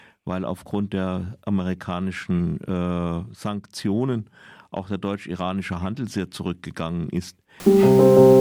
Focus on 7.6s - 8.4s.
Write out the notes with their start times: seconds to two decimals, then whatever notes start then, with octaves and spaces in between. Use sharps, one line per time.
7.66 G3
7.83 C3
7.99 C4
8.16 C3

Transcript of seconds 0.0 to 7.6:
weil aufgrund der amerikanischen äh, Sanktionen auch der deutsch-iranische Handel sehr zurückgegangen ist.